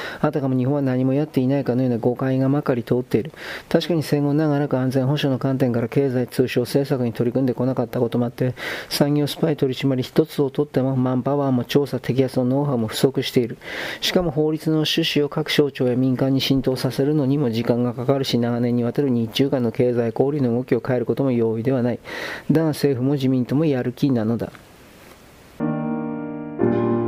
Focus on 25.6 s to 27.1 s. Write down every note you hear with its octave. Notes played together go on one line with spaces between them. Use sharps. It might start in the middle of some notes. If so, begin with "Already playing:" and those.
Already playing: D#3 A#3 D4
A#2 G3 D4 F4